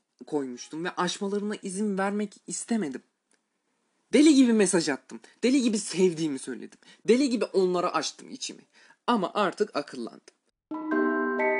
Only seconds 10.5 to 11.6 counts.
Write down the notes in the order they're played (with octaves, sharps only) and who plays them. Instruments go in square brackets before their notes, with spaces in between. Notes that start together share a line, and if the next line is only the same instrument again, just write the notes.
[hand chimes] D#4 B5
B3 G4 E5 C6 G6
G4 D#5 A5 B6 C#7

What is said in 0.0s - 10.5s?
koymuştum ve aşmalarına izin vermek istemedim. Deli gibi mesaj attım. Deli gibi sevdiğimi söyledim. Deli gibi onlara açtım içimi. Ama artık akıllandım.